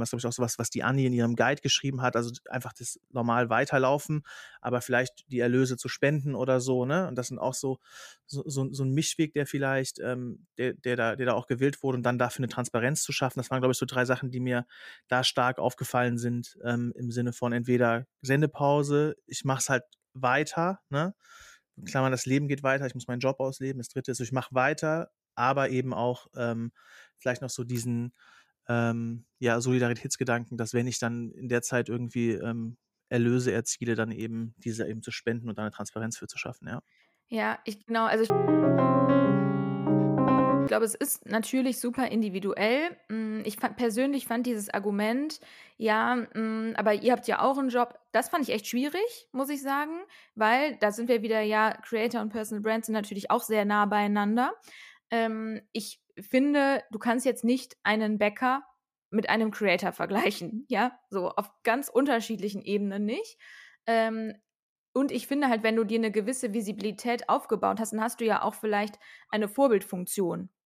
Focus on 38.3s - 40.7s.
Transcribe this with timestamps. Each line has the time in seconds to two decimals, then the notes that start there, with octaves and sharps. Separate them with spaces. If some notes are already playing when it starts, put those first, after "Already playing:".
Already playing: C3 F3 G4 G#4
38.48 D#4
38.63 C3 F3 C#4
38.78 C4
38.94 C#4
39.09 C#4
39.24 C#3 G3
39.87 C#3 G3 D#4
40.18 C4
40.28 C4
40.38 C4
40.48 C#3 C#4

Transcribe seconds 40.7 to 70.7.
glaube, es ist natürlich super individuell. Mm, Ich fand, persönlich fand dieses Argument, ja, mm, aber ihr habt ja auch einen Job, das fand ich echt schwierig, muss ich sagen, weil da sind wir wieder, ja, Creator und Personal Brands sind natürlich auch sehr nah beieinander. Ähm, ich finde, du kannst jetzt nicht einen Bäcker mit einem Creator vergleichen, ja, so auf ganz unterschiedlichen Ebenen nicht. Ähm, und ich finde halt, wenn du dir eine gewisse Visibilität aufgebaut hast, dann hast du ja auch vielleicht eine Vorbildfunktion.